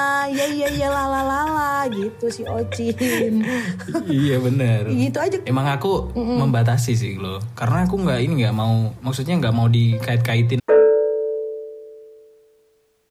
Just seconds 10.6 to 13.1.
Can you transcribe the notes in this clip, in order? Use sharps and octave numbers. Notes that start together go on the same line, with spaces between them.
E4 A4 B4 D5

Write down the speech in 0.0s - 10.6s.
Ya ya ya lala lala gitu si Ocim. iya bener. gitu aja. Emang aku membatasi sih lo, karena aku nggak ini nggak mau, maksudnya nggak mau dikait-kaitin